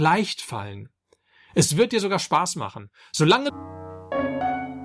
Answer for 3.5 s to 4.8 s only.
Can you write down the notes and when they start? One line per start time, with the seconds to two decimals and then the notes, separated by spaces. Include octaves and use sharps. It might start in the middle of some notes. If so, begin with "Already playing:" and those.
Already playing: F#2 D#3
4.12 F2 C#3 C#5
4.41 F#5